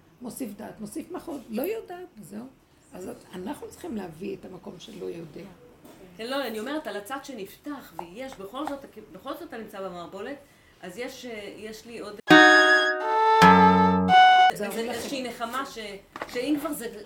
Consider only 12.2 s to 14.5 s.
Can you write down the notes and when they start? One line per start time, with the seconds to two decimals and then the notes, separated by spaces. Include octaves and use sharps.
12.30 D#4 F#4 G#6
13.07 A4
13.42 F#2
14.10 F#5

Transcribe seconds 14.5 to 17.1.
איזושהי נחמה, ש, שאם כבר זה